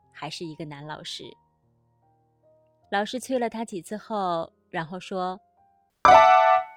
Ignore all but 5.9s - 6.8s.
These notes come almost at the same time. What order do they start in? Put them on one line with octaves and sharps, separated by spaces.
D6 F#5 E5 A5